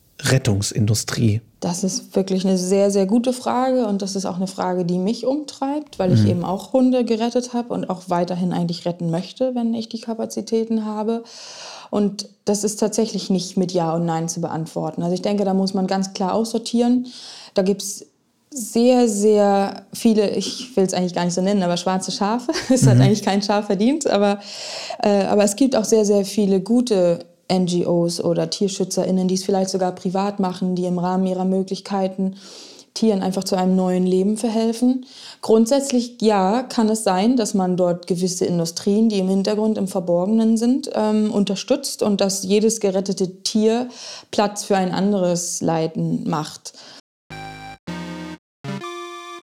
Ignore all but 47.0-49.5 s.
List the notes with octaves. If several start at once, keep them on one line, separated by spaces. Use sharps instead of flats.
G#1 G5
E2 F3 D#4
C#3 G3
F4 D6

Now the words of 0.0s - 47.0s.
Rettungsindustrie? Das ist wirklich eine sehr, sehr gute Frage und das ist auch eine Frage, die mich umtreibt, weil ich mhm. eben auch Hunde gerettet habe und auch weiterhin eigentlich retten möchte, wenn ich die Kapazitäten habe. Und das ist tatsächlich nicht mit Ja und Nein zu beantworten. Also ich denke, da muss man ganz klar aussortieren. Da gibt es sehr, sehr viele, ich will es eigentlich gar nicht so nennen, aber schwarze Schafe. es mhm. hat eigentlich kein Schaf verdient, aber, äh, aber es gibt auch sehr, sehr viele gute NGOs oder TierschützerInnen, die es vielleicht sogar privat machen, die im Rahmen ihrer Möglichkeiten Tieren einfach zu einem neuen Leben verhelfen. Grundsätzlich ja, kann es sein, dass man dort gewisse Industrien, die im Hintergrund im Verborgenen sind, ähm, unterstützt und dass jedes gerettete Tier Platz für ein anderes Leiden macht.